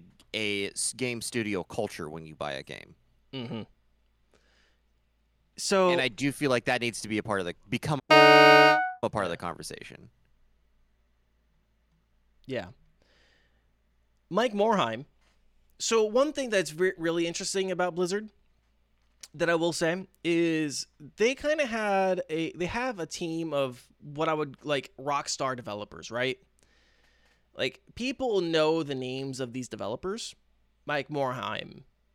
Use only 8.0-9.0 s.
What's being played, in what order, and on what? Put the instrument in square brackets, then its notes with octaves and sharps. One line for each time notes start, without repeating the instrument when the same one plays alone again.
[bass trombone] D3 [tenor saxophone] D#4 [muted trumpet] F#5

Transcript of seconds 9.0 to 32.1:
a part of the conversation. Yeah. Mike Morhaim. So one thing that's re- really interesting about Blizzard that I will say is they kind of had a they have a team of what I would like rockstar developers, right? Like people know the names of these developers. Mike Morhaim,